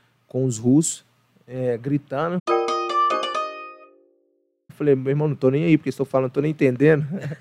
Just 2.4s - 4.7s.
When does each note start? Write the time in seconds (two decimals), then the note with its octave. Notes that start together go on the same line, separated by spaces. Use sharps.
2.47 F4 A#4 D5 D#5 G5
2.68 D#5
2.89 D5
3.10 D4 G4 C5 D#5
3.23 D5
3.35 D#5